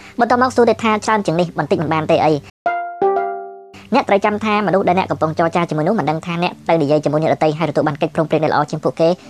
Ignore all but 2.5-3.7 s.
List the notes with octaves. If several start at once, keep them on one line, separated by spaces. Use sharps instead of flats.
F5
G4
F5